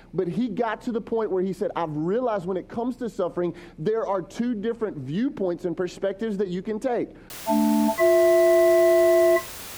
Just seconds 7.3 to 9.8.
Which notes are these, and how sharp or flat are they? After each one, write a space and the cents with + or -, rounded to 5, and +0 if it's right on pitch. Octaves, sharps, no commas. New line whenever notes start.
A3 +0 D4 +0
F4 +20 E5 +0